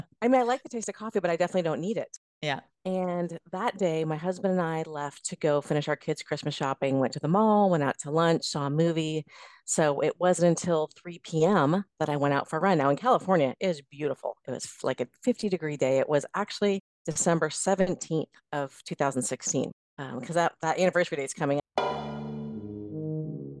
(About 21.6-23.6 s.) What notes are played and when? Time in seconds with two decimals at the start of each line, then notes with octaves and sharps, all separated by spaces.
21.78 D2 A#4 B5
22.52 G#2
22.90 D#3
23.23 C#2